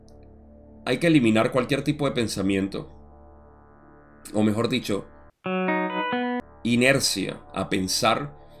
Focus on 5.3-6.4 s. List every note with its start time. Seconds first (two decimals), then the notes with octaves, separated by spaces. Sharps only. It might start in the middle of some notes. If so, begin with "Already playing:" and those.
5.46 F#3
5.68 D#4
5.90 B4
6.13 B3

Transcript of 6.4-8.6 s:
inercia a pensar